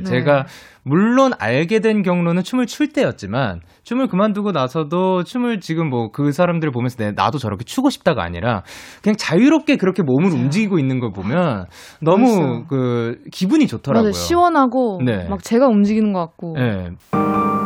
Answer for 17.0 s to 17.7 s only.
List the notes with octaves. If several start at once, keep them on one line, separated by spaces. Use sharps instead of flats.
G#2 D#3 G3 D6
D6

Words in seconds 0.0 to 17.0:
제가 물론 알게 된 경로는 춤을 출 때였지만 춤을 그만두고 나서도 춤을 지금 뭐 그 사람들을 보면서 내, 나도 저렇게 추고 싶다가 아니라 그냥 자유롭게 그렇게 몸을 움직이고 있는 걸 보면 너무 멋있어요. 그 기분이 좋더라고요. 맞아요. 시원하고, 네. 막 제가 움직이는 것 같고. 네.